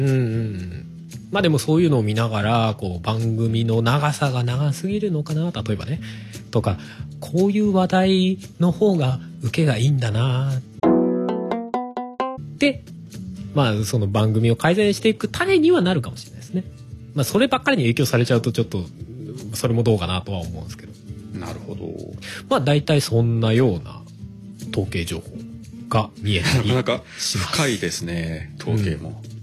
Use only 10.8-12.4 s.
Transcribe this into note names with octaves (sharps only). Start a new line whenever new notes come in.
F#3 G#3 B3 E4
A3
A#3
B3
B3
C4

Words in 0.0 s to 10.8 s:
うんうんうん。まあでもそういうのを見ながらこう番組の長さが長すぎるのかな例えばね。とかこういう話題の方が受けがいいんだなっ